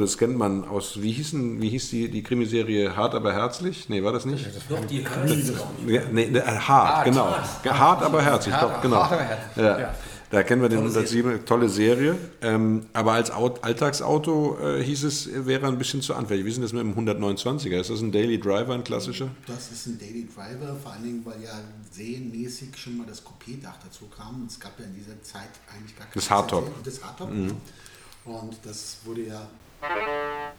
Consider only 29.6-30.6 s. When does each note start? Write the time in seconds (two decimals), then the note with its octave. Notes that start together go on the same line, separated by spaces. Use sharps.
29.82 D3
29.88 F3
29.94 G#2
30.00 A3
30.06 D3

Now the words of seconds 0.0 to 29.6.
das kennt man aus, wie, hießen, wie hieß die, die Krimiserie Hart aber herzlich? Nee, war das nicht? Doch, die. Ja, nee, nee, äh, hart, genau. Hart, aber herzlich, doch, genau. hart, aber herzlich, Ja. ja. Da kennen wir den Tolle 107, tolle Serie. Ähm, aber als Aut Alltagsauto äh, hieß es, wäre ein bisschen zu anfällig. Wie ist denn das mit dem 129er? Ist das ein Daily Driver, ein klassischer? Das ist ein Daily Driver, vor allen Dingen, weil ja serienmäßig schon mal das Coupé-Dach dazu kam. Es gab ja in dieser Zeit eigentlich gar kein Das Hardtop. Das Hardtop. genau. Und das wurde ja